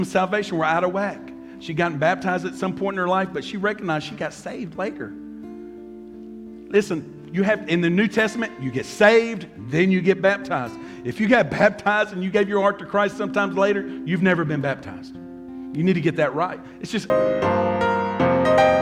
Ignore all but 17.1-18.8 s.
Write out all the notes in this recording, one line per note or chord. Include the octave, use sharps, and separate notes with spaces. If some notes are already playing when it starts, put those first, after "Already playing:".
Already playing: C2 C3 D#3 G#3 C5 D#5
G2 F3 A#3 C5
A#4
F2 C3 F3 A#3 C5
C5 D#5
D#5 G5